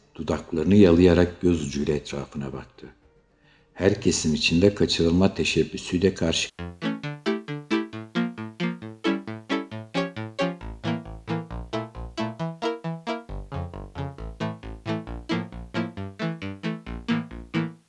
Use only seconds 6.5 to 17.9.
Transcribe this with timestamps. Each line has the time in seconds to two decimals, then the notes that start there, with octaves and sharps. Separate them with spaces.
6.59 F2
6.82 E3 A3 C#4
7.03 D3
7.26 A3 E4 G4
7.48 D3
7.71 A3 E4 G4
7.93 A2
8.15 F3 A#3
8.38 A2
8.60 F3 A#3
8.82 A2
9.04 G3 C#4 E4 A4
9.28 A2
9.50 G3 C#4 E4 A4
9.71 A2
9.94 F3 C#4 G4 C#5
10.16 A2
10.39 F3 C#4 G4 C#5
10.61 A1
10.84 A2 E3 A#3
11.05 A1
11.28 A2 E3 A#3
11.51 A#1
11.73 A#2 A3 E4
11.95 A#1
12.17 A#2 A3 E4
12.39 E3
12.62 A#3 E4 A#4
12.84 E3
13.07 A#3 E4 A#4
13.29 G1
13.52 F2 C#3
13.74 G1
13.95 F2 C#3
14.18 A1
14.40 A2 E3 A3
14.63 A1
14.86 A2 E3 A3
15.07 A#1
15.29 A2 F3 A#3 E4
15.52 A#1
15.74 A2 F3 A#3 E4
15.97 G2
16.19 E3 A3
16.42 G2
16.63 E3 A3
16.87 A#1
17.08 A2 E3 A#3
17.31 A#1
17.54 A2 E3 A#3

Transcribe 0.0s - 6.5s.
dudaklarını yalayarak göz ucuyla etrafına baktı. Herkesin içinde kaçırılma teşebbüsüyle karşı